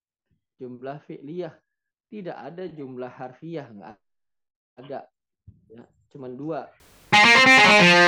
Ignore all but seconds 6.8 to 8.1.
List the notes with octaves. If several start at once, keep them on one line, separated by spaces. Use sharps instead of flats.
G#3
A#3
C4
C4
G#3
F#3
G#3
F3